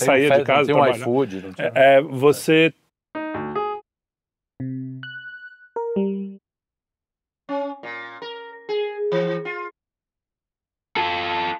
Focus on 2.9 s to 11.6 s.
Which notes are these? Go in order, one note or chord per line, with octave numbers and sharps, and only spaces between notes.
D#4
D2
G#4
C3
F#6
A#4
G3
C#4
A#2
A#4
G#4
E3
F4
F4 A4